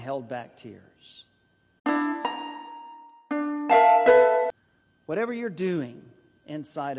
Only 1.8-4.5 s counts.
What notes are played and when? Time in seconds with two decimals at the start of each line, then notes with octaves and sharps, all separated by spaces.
1.86 D4 E4
2.25 A#5
3.31 D4
3.69 A#4 E5 F5 A5
4.06 A4 B4 E5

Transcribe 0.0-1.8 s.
held back tears.